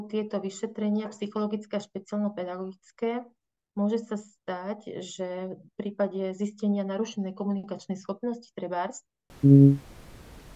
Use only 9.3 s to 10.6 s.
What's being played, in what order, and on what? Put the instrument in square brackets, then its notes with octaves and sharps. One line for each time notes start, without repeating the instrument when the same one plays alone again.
[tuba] C#3